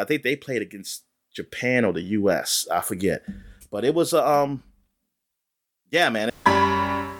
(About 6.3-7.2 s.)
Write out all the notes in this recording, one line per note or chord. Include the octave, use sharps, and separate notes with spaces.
F#2 G3 B5 G#6